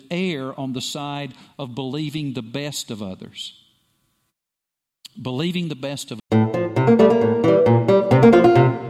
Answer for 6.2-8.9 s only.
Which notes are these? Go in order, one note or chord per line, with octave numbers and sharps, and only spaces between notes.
A2
F3
C3 E4
A#3
G3 A3
A#3
A2
E3 G3
A#2
G3
C3 C4
A#3
F3 F4
F4
C3